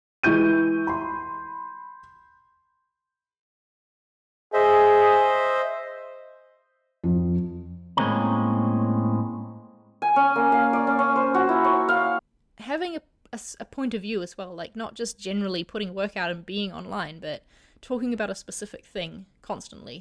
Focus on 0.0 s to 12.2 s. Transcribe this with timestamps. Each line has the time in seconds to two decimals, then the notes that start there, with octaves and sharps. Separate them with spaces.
0.23 E3 G#3 E4 C#6 G6 D#7
0.87 B5 C6
4.53 G#4 C5 D#5 E5
7.04 F2
7.97 A2 G#3 A#3 C4 C#4 A#5
10.02 G#5
10.16 C#4
10.36 A#3
10.52 F5
10.73 D5
10.87 C#4
10.99 C#4
11.16 C5
11.34 F#4
11.49 E4
11.64 C#5
11.89 F5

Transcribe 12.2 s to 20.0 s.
having a, a, a point of view as well. Like, not just generally putting work out and being online, but talking about a specific thing constantly.